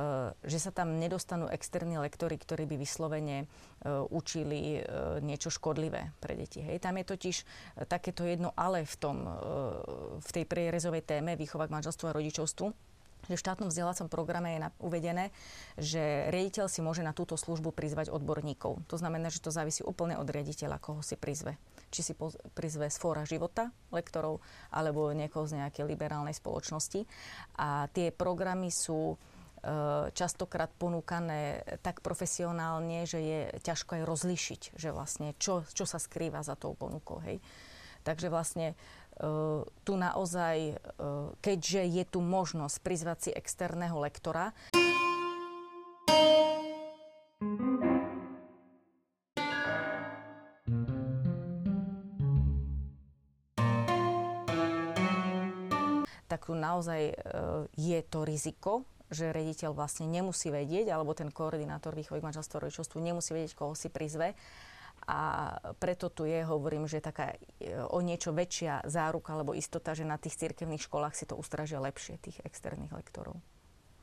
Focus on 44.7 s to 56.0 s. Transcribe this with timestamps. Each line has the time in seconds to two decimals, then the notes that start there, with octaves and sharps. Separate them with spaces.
44.74 F4
46.08 D#4
47.41 G#3
47.59 B3 C4
47.81 F#3 C4 E4 F4 D#5
49.37 D4
49.50 G#6 F7
49.65 A1 D#5
50.67 A#2
50.88 C3
51.25 F3
51.66 G3
52.20 C#3
52.36 C#2
53.58 A#2
53.88 F4
54.48 E3
54.96 F#3
55.71 D4